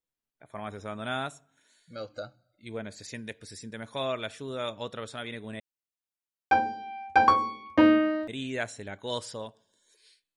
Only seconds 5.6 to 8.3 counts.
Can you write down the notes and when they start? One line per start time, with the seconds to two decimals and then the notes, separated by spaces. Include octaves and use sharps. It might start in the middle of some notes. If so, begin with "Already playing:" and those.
6.51 G5
7.16 G5
7.28 C#6
7.78 D#4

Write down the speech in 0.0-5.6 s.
las farmacias abandonadas Me gusta. y bueno, se siente, después se siente mejor, la ayuda, otra persona viene con una